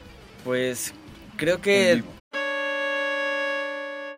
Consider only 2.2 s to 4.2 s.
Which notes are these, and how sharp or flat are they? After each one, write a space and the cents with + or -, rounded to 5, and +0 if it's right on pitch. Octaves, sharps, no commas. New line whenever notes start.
D4 +0 C#5 +0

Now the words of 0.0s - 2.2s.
Pues creo que